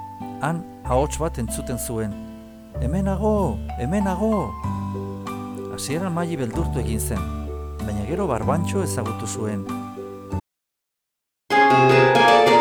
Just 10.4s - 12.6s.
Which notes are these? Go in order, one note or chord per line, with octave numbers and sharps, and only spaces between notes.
C#4 G#4 C6
C3
G#4 A#4 B4 A5
A#3 G#5
A4 D5 A5
G#4 A#4 D5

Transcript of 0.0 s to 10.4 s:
Han, ahots bat entzuten zuen. Hemenago, hemenago! Hasieran maili beldurtu egin zen, baina gero barbantxo ezagutu zuen.